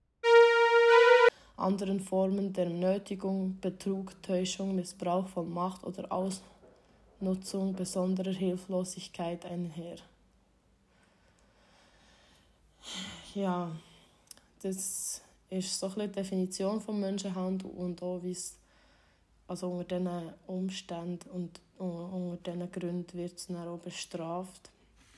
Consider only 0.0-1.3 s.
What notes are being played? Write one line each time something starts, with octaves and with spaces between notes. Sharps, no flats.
A#4
B4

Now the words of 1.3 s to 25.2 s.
anderen Formen der Nötigung, Betrug, Täuschung, Missbrauch von Macht oder Ausnutzung besonderer Hilflosigkeit einher. Ja, das ist so eine Definition von Menschenhandel und auch wie es also unter diesen Umständen und unter diesen Gründen wird es dann auch bestraft.